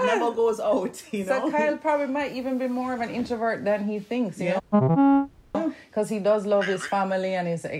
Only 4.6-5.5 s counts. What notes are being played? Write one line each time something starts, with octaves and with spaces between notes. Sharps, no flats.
G#3
C3
E3
C#4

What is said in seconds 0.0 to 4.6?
It never goes out. You know. So Kyle probably might even be more of an introvert than he thinks, you Yeah.